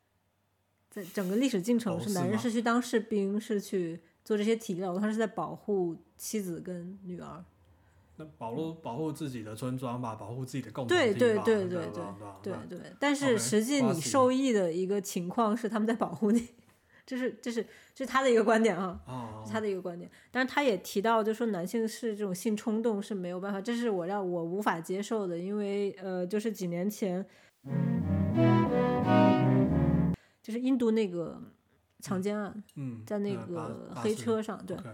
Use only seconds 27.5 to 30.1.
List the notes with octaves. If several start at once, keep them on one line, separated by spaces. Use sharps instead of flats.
C#3 F3 A#3
F#2 D#3 G3
B2 G#3 B3 E4
D2 D3 F#3 B3
A#2 G3 C4 D#4 F#4
C3 E3 G3
D#2 C#3 F3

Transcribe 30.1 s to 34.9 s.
就是印度那个强奸案，嗯，在那呃个黑车上，对